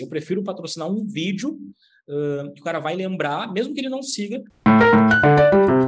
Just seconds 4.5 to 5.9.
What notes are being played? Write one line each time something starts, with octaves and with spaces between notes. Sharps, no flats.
A2
A#4
A2
F#6
D3
D5
G3
C3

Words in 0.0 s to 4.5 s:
eu prefiro patrocinar um vídeo uh, que o cara vai lembrar, mesmo que ele não siga.